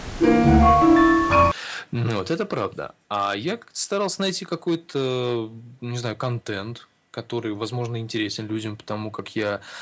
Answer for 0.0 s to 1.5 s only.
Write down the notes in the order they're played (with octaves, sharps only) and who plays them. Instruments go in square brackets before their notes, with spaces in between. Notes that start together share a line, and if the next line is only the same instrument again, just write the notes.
[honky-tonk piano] E3 A#3
[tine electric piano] D2 E4 F#5
F5 C#6
[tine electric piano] D4 [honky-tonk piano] E4
[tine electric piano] C#6 A6
[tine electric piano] F2 F6 [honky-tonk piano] D5 C#6 D#7